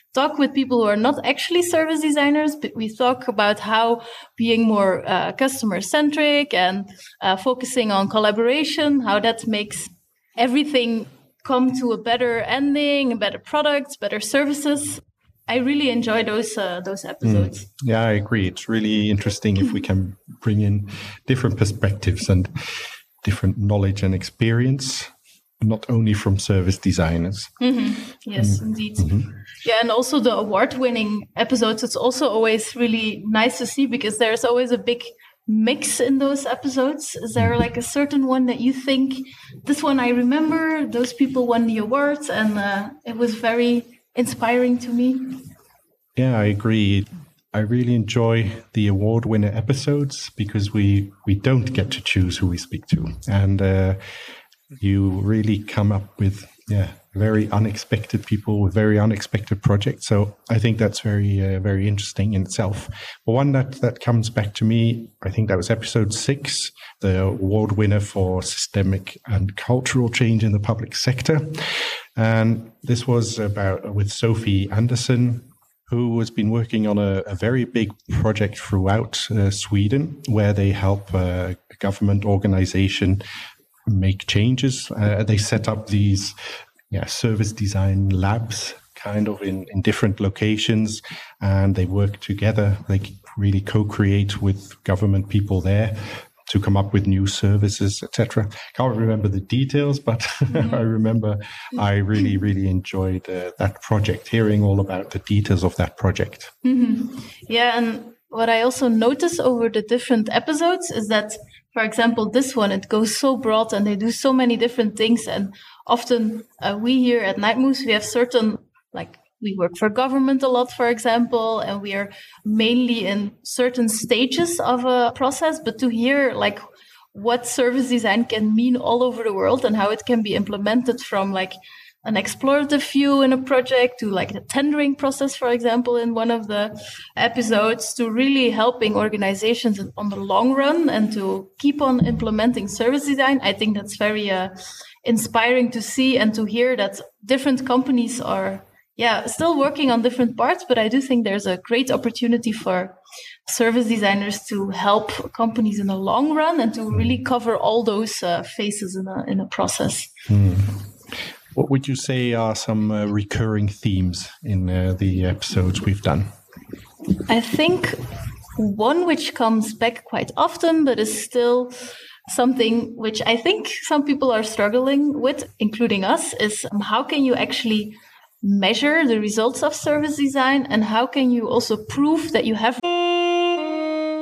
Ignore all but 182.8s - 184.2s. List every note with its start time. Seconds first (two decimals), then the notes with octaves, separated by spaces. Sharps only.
182.84 F4
183.57 D#4